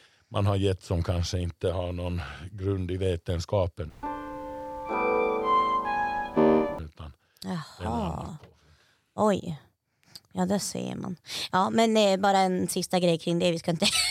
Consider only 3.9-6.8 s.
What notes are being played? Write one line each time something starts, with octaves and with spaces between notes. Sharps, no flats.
D4 C5
A2 G3 B3 D6
C6
G#5
D#2 D4 D5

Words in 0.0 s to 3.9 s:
man har gett som kanske inte har någon grund i vetenskapen.